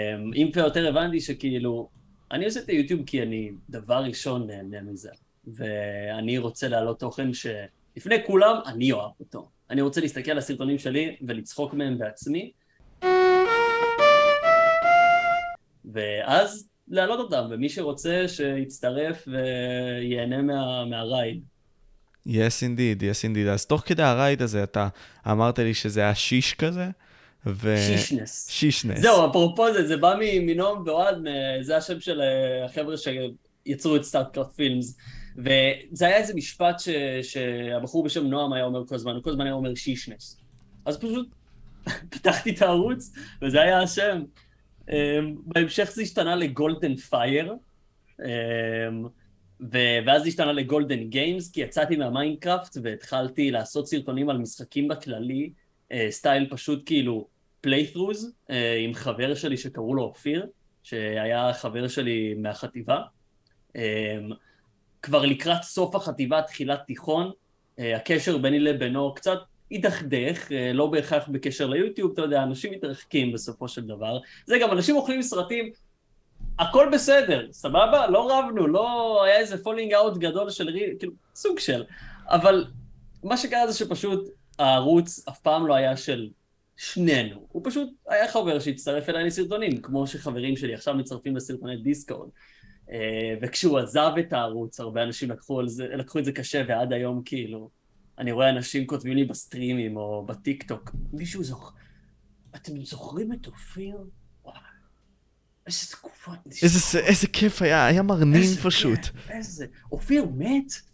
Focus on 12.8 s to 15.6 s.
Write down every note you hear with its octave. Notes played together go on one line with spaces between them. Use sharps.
F#4
A#4
D5
E5
F5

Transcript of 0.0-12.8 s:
אם כבר יותר הבנתי שכאילו, אני עושה את היוטיוב כי אני דבר ראשון נהנה מזה. ואני רוצה להעלות תוכן שלפני כולם, אני אוהב אותו. אני רוצה להסתכל על הסרטונים שלי ולצחוק מהם בעצמי,